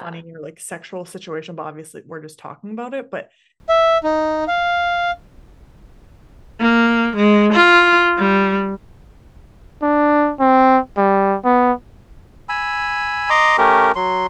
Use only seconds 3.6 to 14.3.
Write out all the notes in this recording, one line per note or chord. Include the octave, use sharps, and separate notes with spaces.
E5
D#4
F5
A#3
G#3
F4
G3
D4
C4
G3
B3
G#5 B5 E6
D#5 A#5 C6 D6
A3 C#4 G4 A#4
F#3 C6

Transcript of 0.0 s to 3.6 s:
funny or like sexual situation, but obviously we're just talking about it. But